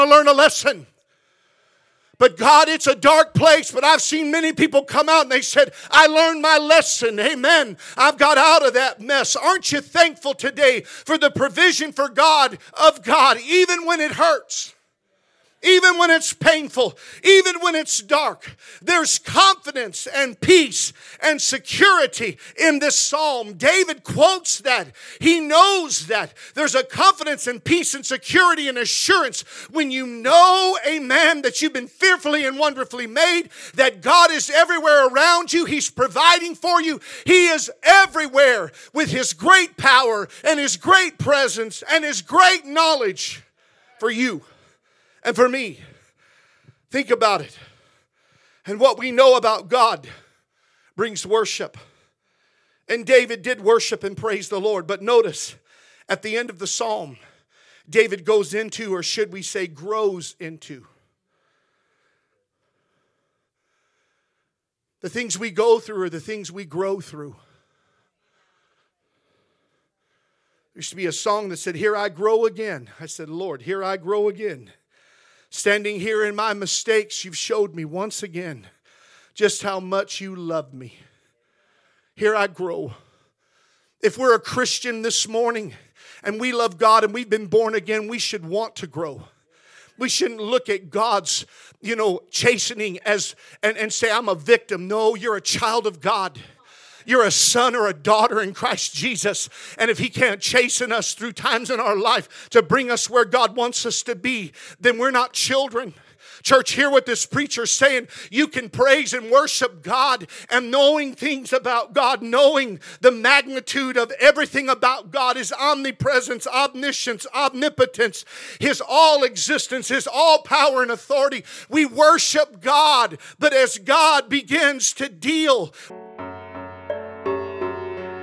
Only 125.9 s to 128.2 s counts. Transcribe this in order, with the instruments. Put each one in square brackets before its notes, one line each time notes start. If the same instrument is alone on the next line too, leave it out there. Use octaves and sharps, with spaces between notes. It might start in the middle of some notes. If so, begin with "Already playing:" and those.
Already playing: [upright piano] F#3 A3
F#2
F#2
[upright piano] A3 [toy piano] D5
[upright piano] F#2 [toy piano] G4
[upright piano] F#2 [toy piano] F#4
[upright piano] F#3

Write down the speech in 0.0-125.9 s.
to learn a lesson. But God, it's a dark place. But I've seen many people come out and they said, I learned my lesson. Amen. I've got out of that mess. Aren't you thankful today for the provision for God of God, even when it hurts? Even when it's painful, even when it's dark. There's confidence and peace and security in this psalm. David quotes that. He knows that. There's a confidence and peace and security and assurance when you know, amen, that you've been fearfully and wonderfully made, that God is everywhere around you. He's providing for you. He is everywhere with His great power and His great presence and His great knowledge for you and for me. Think about it. And what we know about God brings worship. And David did worship and praise the Lord. But notice at the end of the psalm, David goes into, or should we say, grows into. The things we go through are the things we grow through. There used to be a song that said, Here I grow again. I said, Lord, here I grow again. Standing here in my mistakes, you've showed me once again just how much you love me. Here I grow. If we're a Christian this morning and we love God and we've been born again, we should want to grow. We shouldn't look at God's, you know, chastening as and, and say, I'm a victim. No, you're a child of God. You're a son or a daughter in Christ Jesus. And if He can't chasten us through times in our life to bring us where God wants us to be, then we're not children. Church, hear what this preacher's saying. You can praise and worship God and knowing things about God, knowing the magnitude of everything about God, His omnipresence, omniscience, omnipotence, His all existence, His all power and authority. We worship God, but as God begins to deal